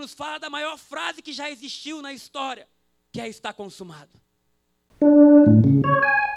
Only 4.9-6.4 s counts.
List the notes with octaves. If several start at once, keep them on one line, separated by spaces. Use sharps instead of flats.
D4
A2
C#3
C#5
G#5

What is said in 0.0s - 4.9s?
nos fala da maior frase que já existiu na história, que é está consumado.